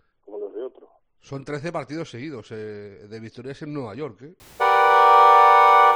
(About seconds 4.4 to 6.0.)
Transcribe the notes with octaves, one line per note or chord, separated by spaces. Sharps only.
G4 A#4 B4 D5 F#5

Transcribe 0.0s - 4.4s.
como los de otro. Son 13 partidos seguidos eh, de victorias en Nueva York, ¿eh?